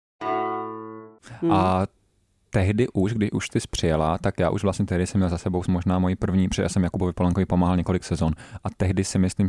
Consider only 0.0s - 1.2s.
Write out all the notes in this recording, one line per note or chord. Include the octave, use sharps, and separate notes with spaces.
A2 F#4